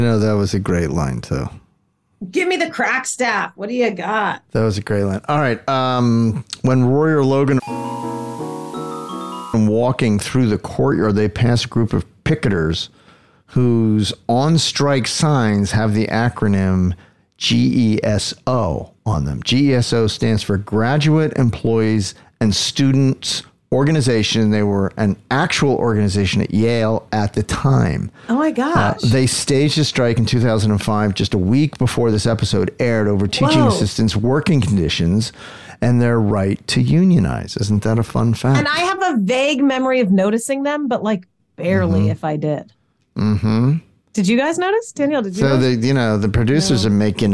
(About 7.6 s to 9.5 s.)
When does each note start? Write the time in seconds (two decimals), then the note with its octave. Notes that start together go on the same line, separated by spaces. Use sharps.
7.62 G#5
7.67 B2 A#3 C#4 E4 A#5
7.84 B5
8.02 B2 A#3 C#4 E4
8.38 D#3 A#3 C#4 F#4
8.73 D#3 A#3 C#4 F#4 E6
8.91 D#6
9.09 F#3 B3 E4 C#6
9.21 D#6
9.32 B5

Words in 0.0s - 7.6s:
know that was a great line too. Give me the crack staff. What do you got? That was a great line. All right. Um, when Rory or Logan